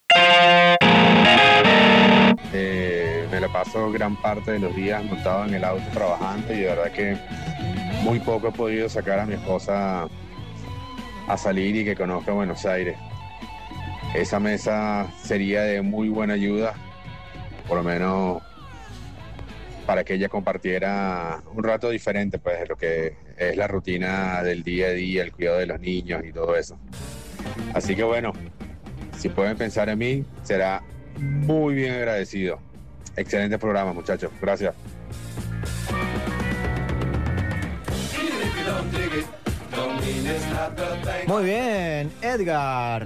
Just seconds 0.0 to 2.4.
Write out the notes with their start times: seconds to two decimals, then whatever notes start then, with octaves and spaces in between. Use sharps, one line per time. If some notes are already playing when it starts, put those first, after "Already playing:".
0.11 C5 F5
0.82 F3 G#3 A#3
1.25 A#3 F4 D#5 F5 F#5 G#5
1.38 G#4 C5 F5 G#5
1.64 G3 A#3 A4 D#5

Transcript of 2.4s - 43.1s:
eh, me la paso gran parte de los días montado en el auto trabajando y de verdad que muy poco he podido sacar a mi esposa a salir y que conozca Buenos Aires. Esa mesa sería de muy buena ayuda, por lo menos para que ella compartiera un rato diferente, pues, de lo que es la rutina del día a día, el cuidado de los niños y todo eso. Así que bueno, si pueden pensar en mí, será muy bien agradecido. Excelente programa, muchachos. Gracias. Muy bien, Edgar.